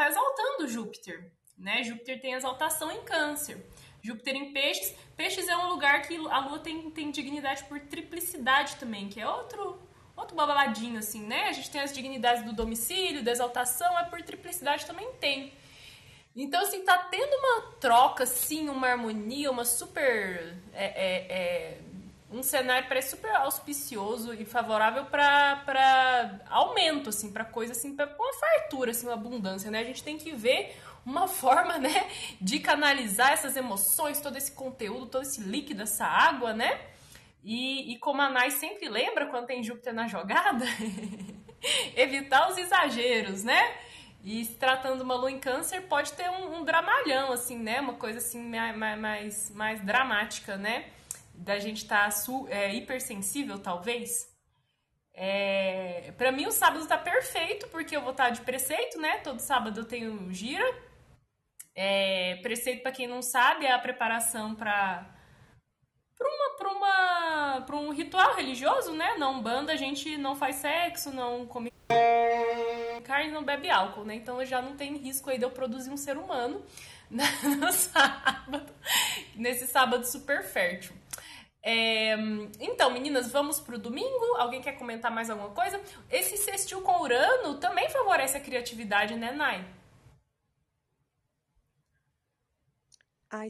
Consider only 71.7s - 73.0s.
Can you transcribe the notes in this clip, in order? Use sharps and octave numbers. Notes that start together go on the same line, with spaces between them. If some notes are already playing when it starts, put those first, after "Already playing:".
A#3